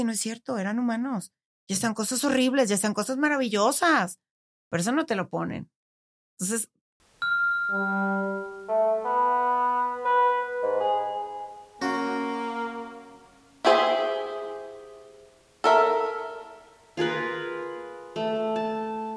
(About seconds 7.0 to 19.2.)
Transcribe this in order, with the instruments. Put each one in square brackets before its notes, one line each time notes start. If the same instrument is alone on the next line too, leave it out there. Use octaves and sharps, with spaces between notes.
[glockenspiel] F6
[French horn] G3
[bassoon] A3
B3
B4
G#2
G#4
[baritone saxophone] A#3 [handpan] C#4 [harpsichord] F#4
[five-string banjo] E4 G4 G#4 C5 E5
A4 A#4 E5
[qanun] F4 G#4 A#4 B4
A3
A5